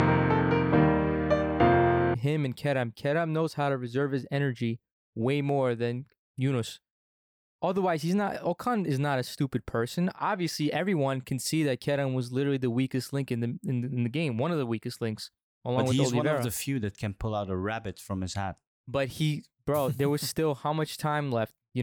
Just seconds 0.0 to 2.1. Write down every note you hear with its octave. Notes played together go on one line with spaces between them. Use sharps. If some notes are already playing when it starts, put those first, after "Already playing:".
Already playing: F2 C3 D#3 A#3
A#4
A4
A#4
D#2 D#3 G3 A#3
D5
F2 C3 F3 A#3 F5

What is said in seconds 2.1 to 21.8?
him and Kerem. Kerem knows how to reserve his energy way more than Yunus. Otherwise, he's not. Okan is not a stupid person. Obviously, everyone can see that Kerem was literally the weakest link in the in the, in the game, one of the weakest links, along but he's Oliveira. one of the few that can pull out a rabbit from his hat. But he, bro, there was still how much time left? You